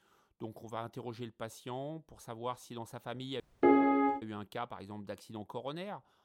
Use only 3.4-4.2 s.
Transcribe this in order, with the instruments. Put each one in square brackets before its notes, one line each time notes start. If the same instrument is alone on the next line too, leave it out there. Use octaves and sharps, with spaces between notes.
[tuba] C#4 [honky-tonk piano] G#4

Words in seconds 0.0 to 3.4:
Donc on va interroger le patient pour savoir si dans sa famille il y a